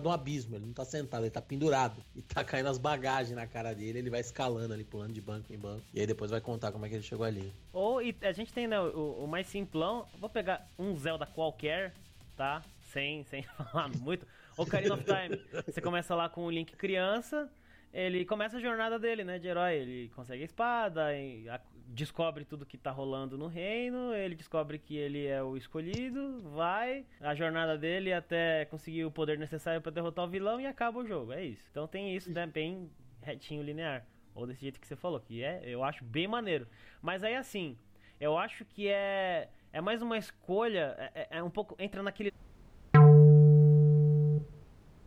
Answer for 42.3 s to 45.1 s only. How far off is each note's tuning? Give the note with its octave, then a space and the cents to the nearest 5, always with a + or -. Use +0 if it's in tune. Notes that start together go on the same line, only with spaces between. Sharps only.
D3 +25